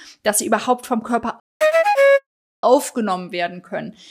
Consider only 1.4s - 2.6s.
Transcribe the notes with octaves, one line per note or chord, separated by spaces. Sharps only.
D#5
E5
G#5
C#5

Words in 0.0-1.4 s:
dass sie überhaupt vom Körper